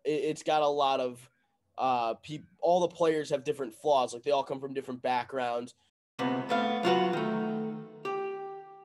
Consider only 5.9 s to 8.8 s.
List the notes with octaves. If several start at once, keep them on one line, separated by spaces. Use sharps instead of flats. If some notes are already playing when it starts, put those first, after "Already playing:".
C#2 C3 B3
A3 B3 F5
F#3 F4 F#4 B4
D#3 A3
G4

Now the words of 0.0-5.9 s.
it it's got a lot of, uh, people. All the players have different flaws. Like they all come from different backgrounds.